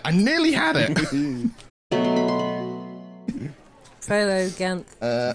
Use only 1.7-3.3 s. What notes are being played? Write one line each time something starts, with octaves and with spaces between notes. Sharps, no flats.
B2 F#3 A3 B5
C6
B5
C6
B5